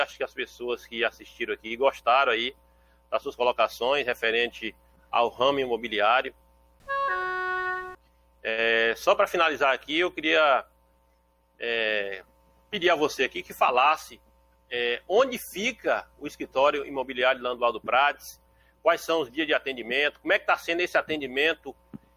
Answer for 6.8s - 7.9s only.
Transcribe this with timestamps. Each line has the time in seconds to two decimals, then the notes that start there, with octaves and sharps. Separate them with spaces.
6.89 C#5
7.09 F#4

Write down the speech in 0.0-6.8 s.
Acho que as pessoas que assistiram aqui gostaram aí das suas colocações referente ao ramo imobiliário.